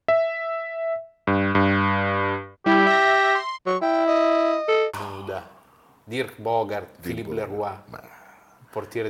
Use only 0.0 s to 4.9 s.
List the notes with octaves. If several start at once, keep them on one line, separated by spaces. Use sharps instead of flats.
E5
G2
G2
G3 E4 G4
E5 A#6
C6
F#3 C#6
E4 G5
D#5
A4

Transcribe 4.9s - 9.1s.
nuda, Dirk Bogart, Philippe Leroy, portiere